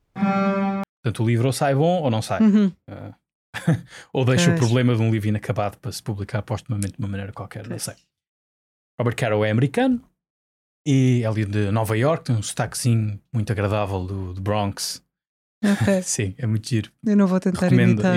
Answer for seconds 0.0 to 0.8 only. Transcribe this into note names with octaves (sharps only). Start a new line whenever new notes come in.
G3